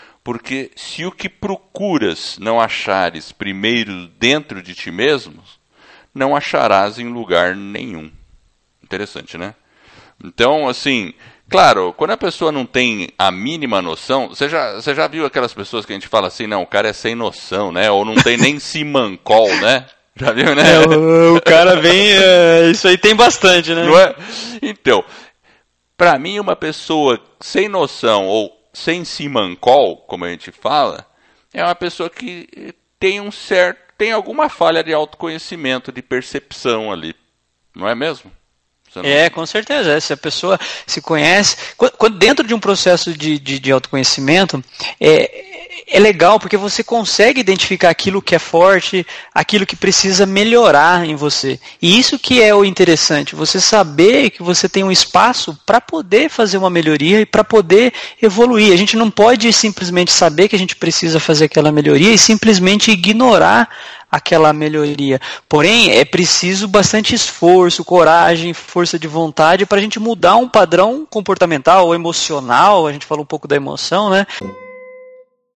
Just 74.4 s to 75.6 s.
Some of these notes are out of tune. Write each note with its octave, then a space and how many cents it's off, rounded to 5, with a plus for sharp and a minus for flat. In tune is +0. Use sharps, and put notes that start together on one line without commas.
C5 -40